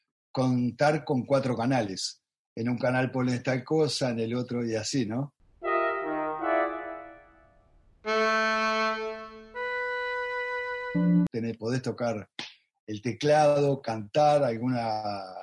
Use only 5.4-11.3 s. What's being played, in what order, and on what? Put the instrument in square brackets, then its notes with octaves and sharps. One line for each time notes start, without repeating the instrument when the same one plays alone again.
[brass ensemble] F4 G4 A#4 D#5 E5
D#3
E4 F4 G#4 D5 E5 F#5
[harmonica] A3
[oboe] B4
[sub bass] F3 [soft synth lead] D4